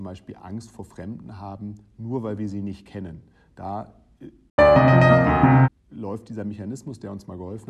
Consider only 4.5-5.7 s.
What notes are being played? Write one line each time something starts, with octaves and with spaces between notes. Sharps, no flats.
D2 D5
C3 D#5
D#5
F3
D#5
A#3
D2
C3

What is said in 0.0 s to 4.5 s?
Beispiel Angst vor Fremden haben, nur weil wir sie nicht kennen. Da äh,